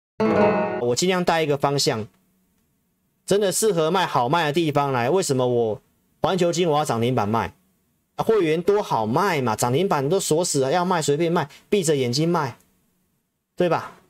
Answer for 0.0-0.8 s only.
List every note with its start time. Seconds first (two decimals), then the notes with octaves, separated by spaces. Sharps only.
0.20 A3
0.25 E3
0.30 G2
0.36 G#3
0.41 F#3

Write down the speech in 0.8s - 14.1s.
我尽量带一个方向，真的适合卖好卖的地方来。为什么我环球金我要涨停板卖？会员多好卖嘛，涨停板都锁死了，要卖随便卖，闭着眼睛卖，对吧？